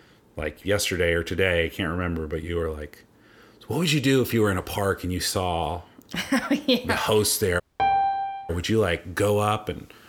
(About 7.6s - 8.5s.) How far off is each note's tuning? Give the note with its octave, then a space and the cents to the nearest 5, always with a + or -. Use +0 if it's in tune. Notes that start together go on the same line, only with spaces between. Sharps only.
G5 +0